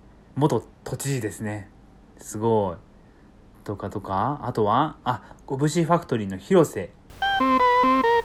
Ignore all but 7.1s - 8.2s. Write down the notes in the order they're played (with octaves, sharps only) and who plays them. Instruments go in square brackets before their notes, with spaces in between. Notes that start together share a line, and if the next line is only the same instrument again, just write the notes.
[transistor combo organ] G5
C4
B4
C4
A#4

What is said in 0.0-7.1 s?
元都知事ですね。すごい。とかとか、あとは、あ、ゴブシファクトリーの広瀬